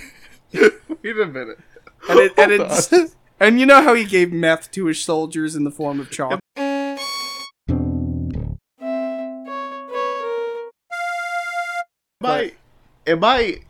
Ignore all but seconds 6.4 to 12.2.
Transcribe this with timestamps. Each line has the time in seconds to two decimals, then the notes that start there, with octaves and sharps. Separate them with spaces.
6.56 C#4
6.98 C#6
7.68 E2 B2 C4 D4
8.33 D1
8.80 C4 E5
9.47 C#5
9.89 B4 C#5
10.22 A#4
10.91 F5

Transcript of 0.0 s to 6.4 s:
Wait a minute. And it, and it's and you know how he gave meth to his soldiers in the form of chocolate.